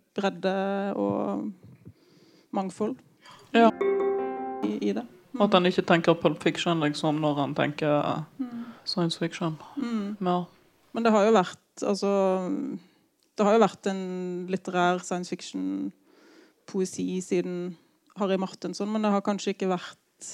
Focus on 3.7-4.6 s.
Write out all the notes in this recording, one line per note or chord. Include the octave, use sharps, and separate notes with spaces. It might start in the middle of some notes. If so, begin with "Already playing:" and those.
Already playing: G3 C4 F4
C4 G4
C4 G4
C4
C4